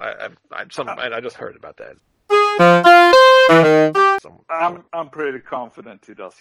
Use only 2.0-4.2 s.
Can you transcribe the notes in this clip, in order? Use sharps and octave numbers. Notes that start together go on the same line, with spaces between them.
G#4
F3
F4
C5
E3
D#3
G4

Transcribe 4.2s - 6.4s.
Some, I'm I'm pretty confident he does.